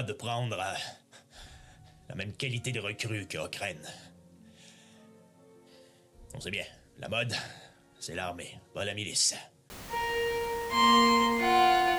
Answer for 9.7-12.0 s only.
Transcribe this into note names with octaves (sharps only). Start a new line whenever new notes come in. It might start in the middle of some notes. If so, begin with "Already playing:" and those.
A#4
A#3 C6
F4 F#5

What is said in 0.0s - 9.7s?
de prendre euh, la même qualité de recrue que Okren. On sait bien, la mode, c'est l'armée, pas la milice.